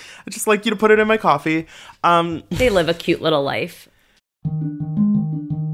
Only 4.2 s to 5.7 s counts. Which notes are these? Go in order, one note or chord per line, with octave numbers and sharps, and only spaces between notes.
D#3
D4
D#3
G#3
D#3
D4
D#3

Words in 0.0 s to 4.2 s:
I just like you to put it in my coffee. Um, They live a cute little life.